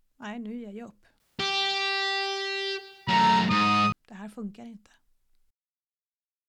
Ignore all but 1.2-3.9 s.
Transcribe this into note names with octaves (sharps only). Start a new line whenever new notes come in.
G4
F#2 A3 A#5
G#2 D#6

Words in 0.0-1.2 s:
nej, nu ger jag upp.